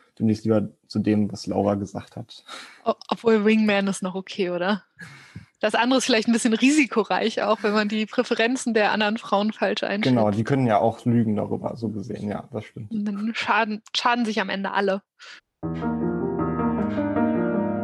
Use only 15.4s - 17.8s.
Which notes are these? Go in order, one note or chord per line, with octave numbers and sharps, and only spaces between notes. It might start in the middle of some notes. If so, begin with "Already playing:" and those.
E2
A#3
F3
C3
E2
A#3
G#2
D4
A#3
F3
G#2